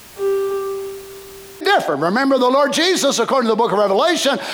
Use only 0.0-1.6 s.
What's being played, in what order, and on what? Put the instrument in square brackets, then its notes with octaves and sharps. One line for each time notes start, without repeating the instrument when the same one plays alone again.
[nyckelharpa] G4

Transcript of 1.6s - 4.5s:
different. Remember, the Lord Jesus, according to the book of Revelation,